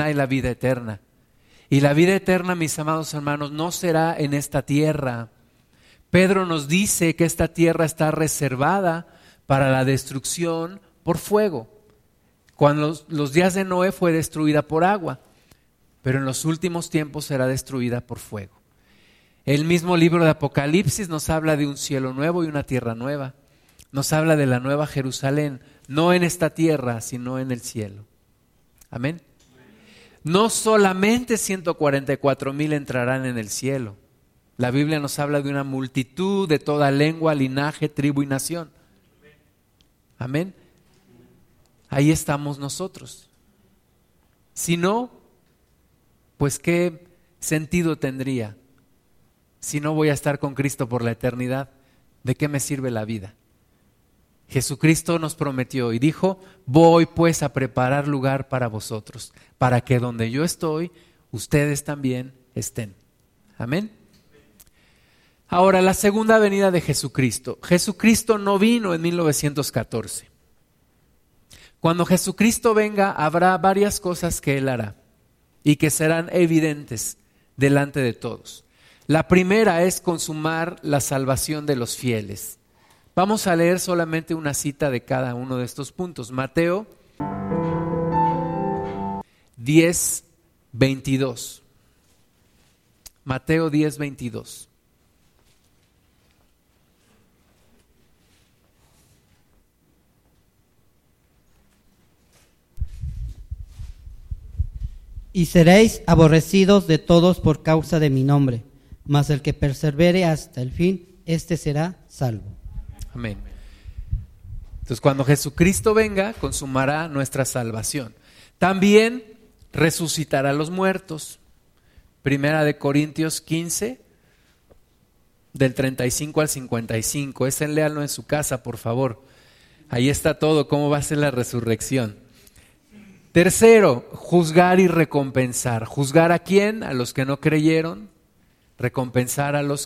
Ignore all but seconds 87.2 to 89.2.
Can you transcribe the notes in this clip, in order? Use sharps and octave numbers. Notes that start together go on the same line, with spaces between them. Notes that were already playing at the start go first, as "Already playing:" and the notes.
Already playing: G2 D3
G2
E3
D2
E3
D3 A5
C4
G3
G2
G2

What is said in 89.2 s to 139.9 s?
10, 22. Mateo 10, 22. Y seréis aborrecidos de todos por causa de mi nombre, mas el que persevere hasta el fin, éste será salvo. Amén. Entonces, cuando Jesucristo venga, consumará nuestra salvación. También resucitará a los muertos. Primera de Corintios 15, del 35 al 55. Ese léalo en su casa, por favor. Ahí está todo, cómo va a ser la resurrección. Tercero, juzgar y recompensar. ¿Juzgar a quién? A los que no creyeron. Recompensar a los